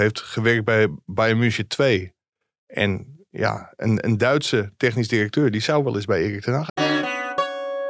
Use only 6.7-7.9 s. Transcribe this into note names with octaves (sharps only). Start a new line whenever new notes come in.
D3 C#4 F#4
B3
C#5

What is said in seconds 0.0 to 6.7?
Heeft gewerkt bij Bayern München 2. En ja, een, een Duitse technisch directeur, die zou wel eens bij Erik ten Hag